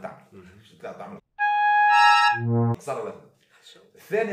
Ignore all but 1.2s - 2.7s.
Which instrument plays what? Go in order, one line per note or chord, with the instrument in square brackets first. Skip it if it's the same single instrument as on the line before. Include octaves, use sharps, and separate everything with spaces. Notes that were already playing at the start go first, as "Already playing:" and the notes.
[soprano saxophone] G#5
[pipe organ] A#5 E6
A#2